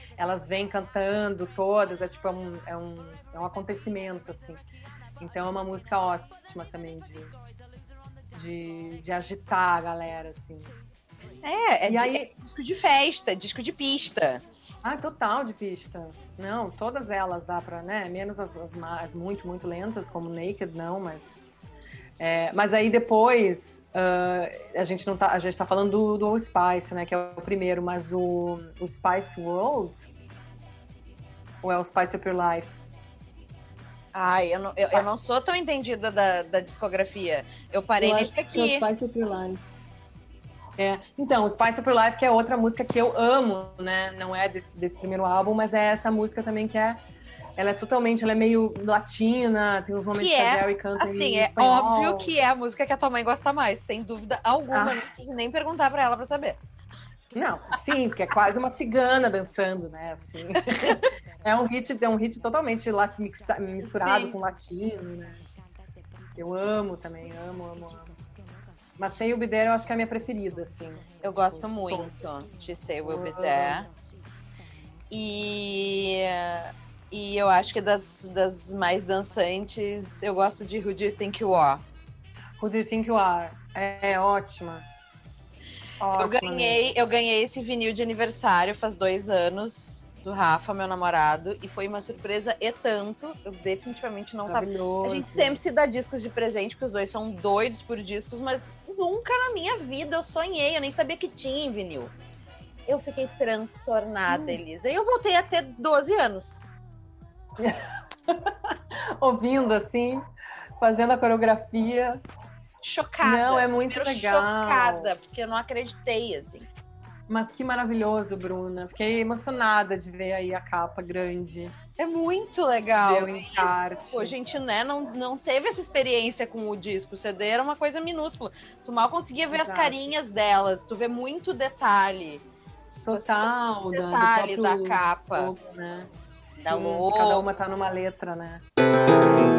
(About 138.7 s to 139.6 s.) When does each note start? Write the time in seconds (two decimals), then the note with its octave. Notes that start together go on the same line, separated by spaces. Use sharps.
138.77 C3 A4 B4
138.93 C4
139.07 E3 G#4 A#4
139.22 A3
139.37 B2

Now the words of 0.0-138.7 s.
Elas vêm cantando todas, é tipo é um, é um, é um acontecimento, assim. Então é uma música ótima também de, de, de agitar a galera, assim. É, é, E aí- é disco de festa, disco de pista. Ah, total de pista. Não, todas elas dá pra, né? Menos as, as, as muito, muito lentas, como Naked, não, mas. É, mas aí depois uh, a gente não tá, a gente tá falando do, do Old Spice, né? Que é o primeiro, mas o, o Spice World ou é o Spice Up Your Life? Ai, eu não, eu, eu não sou tão entendida da, da discografia. Eu parei Eu nesse acho que é aqui. o Spice Up Your Life. É, então, o Spice Up Your Life, que é outra música que eu amo, né? Não é desse, desse primeiro álbum, mas é essa música também que é. Ela é totalmente, ela é meio latina, tem uns momentos Que que, é, a Jerry canta Assim, é óbvio que é a música que a tua mãe gosta mais, sem dúvida alguma. Ah. Nem perguntar pra ela pra saber. Não, sim, porque é quase uma cigana dançando, né? Assim. é um hit, é um hit totalmente misturado Sim. com latino, né? Eu amo também, amo, amo, amo. Mas sem o Bideira eu acho que é a minha preferida, assim. Eu gosto muito de Say Will Be There. E, e eu acho que das, das mais dançantes, eu gosto de Who Do You Think You Are. Who do you think you are? É, é ótima. Eu Ótima ganhei, eu ganhei esse vinil de aniversário faz dois anos do Rafa, meu namorado, e foi uma surpresa e tanto. Eu definitivamente não tava. Maravilhoso. A gente sempre se dá discos de presente, porque os dois são doidos por discos, mas nunca na minha vida eu sonhei, eu nem sabia que tinha em vinil. Eu fiquei transtornada, Elisa. E eu voltei a ter 12 anos. Ouvindo, assim, fazendo a coreografia. Chocada. Não, é muito legal. Chocada, porque eu não acreditei, assim. Mas que maravilhoso, Bruna. Fiquei emocionada de ver aí a capa grande. É muito legal. O encarte. Pô, a gente, né, não, não teve essa experiência com o disco. O CD era uma coisa minúscula. Tu mal conseguia ver as carinhas delas. Tu vê muito detalhe. Total, da, do detalhe da capa. logo, né? Da Sim, logo. Cada uma tá numa letra, né?